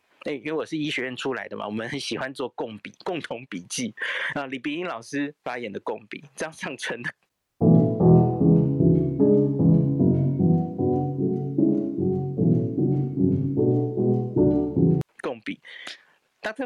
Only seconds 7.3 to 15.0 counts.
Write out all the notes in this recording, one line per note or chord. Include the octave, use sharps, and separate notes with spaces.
B1 A2 E3 A3 D4
E2 B2 G#3
E2 C#3 G#3
D2 C#3 E3
C#3 G#3 D4 G#4
E2 C#3 G#3
F#1 F#2 C#3
F#2 E3 B3
F#2 C#3 F#3 B3 D4
C#3 F#3 A3
D3 G#3 C#4 E4
F#2 C#3 F#3
B1 A2 E3 A3 C#4
F#1 F#2 D3 F#3
G#1 F#2 C#3
B2 A3 D4 F#4 A4
B2 G#3 B3 F#4
D2 D3 F#3 A3 D4
E2 C#3 F#3